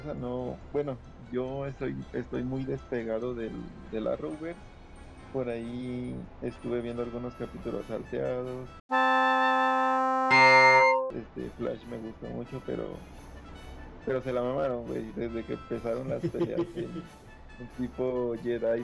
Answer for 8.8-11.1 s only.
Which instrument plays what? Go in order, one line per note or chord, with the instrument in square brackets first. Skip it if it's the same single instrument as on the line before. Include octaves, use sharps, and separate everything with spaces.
[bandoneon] C4 [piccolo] A5
[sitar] C3 [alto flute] A#5 [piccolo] C7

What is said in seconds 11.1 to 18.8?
Este Flash me gustó mucho, pero pero se la mamaron, güey, desde que empezaron las peleas. en- en tipo Jedi